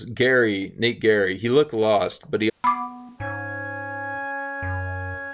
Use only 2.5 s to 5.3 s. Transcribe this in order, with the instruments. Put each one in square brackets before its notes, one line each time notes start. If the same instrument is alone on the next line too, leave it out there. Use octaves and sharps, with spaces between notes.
[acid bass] B3 [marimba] B5 D6
[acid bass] G#2 [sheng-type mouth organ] C#4 G#5
[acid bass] F#2